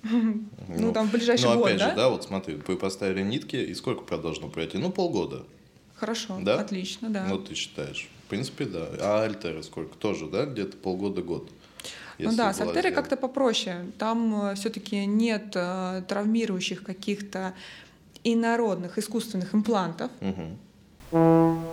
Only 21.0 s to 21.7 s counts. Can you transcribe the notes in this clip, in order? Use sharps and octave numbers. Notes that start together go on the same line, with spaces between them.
E3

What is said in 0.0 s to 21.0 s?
Ну, там в ближайший ну, год, опять да? же, да, вот смотри, вы поставили нитки, и сколько должно пройти? Ну, полгода. Хорошо, Да? отлично, да. Вот ты считаешь. В принципе, да. А альтеры сколько? Тоже, да? Где-то полгода-год. Ну да, с сделана. как-то попроще. Там все-таки нет э, травмирующих каких-то инородных искусственных имплантов, Мгм.